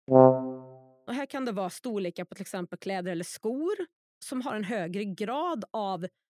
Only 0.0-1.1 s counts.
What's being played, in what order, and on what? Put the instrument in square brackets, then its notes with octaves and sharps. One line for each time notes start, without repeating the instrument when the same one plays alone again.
[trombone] C3